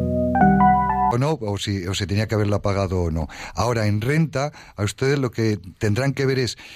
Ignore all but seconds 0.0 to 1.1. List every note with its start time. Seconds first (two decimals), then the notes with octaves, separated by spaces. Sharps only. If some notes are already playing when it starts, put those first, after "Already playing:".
Already playing: E2 B2 F#3 B3 D#5
0.35 G5
0.40 C2 C3 D#3 G3 F#5
0.60 B5
0.89 A5